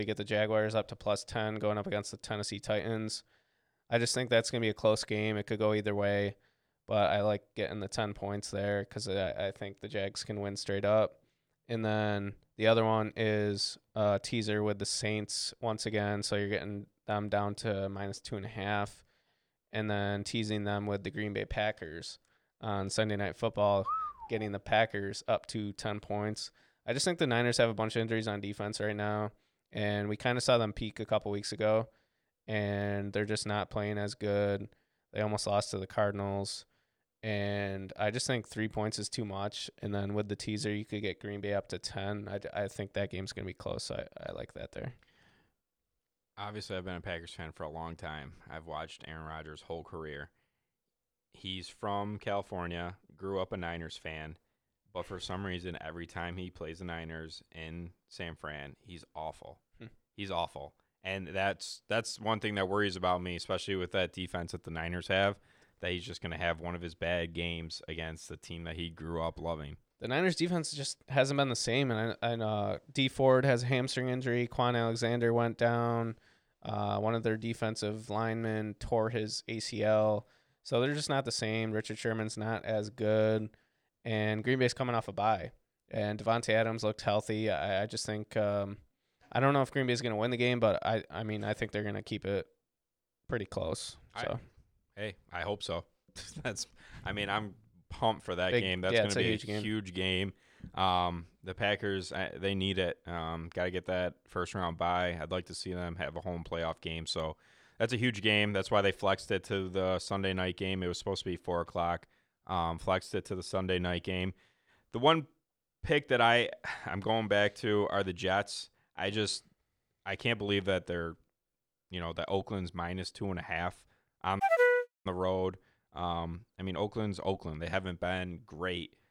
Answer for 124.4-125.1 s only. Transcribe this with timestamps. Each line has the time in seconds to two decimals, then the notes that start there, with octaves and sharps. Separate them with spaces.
124.42 G5
124.50 E5
124.58 B4